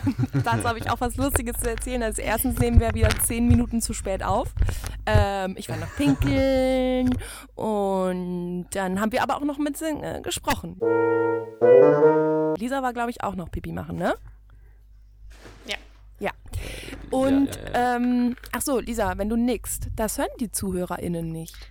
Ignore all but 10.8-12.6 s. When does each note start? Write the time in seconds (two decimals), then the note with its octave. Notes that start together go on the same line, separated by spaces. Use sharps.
10.81 A2 A#4
11.61 A#2 B4
11.72 C3
11.81 D3
11.92 D3
12.01 D#3 A#4